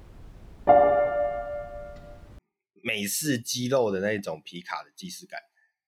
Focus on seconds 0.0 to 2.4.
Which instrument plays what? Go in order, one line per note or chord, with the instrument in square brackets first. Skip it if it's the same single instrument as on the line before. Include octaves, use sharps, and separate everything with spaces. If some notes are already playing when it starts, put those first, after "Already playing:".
[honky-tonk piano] D5 F5